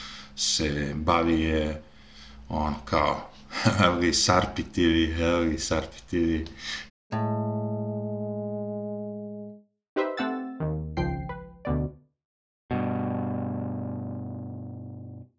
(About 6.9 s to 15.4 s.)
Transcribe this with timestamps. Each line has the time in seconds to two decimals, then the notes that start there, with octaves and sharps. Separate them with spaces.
7.12 A2 G#3
9.96 D#4 G4 B4 C5 E5
10.17 A3 C4 G4 F#5 E6 A6
10.60 D#2 D#3
10.97 G#1 C#2 F3 G5 C7
11.29 B4
11.65 D2 B2 D5
12.71 G2 B2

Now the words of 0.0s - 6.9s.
se bavi je on kao evo ga i Sarpi TV, evo ga i Sarpi TV,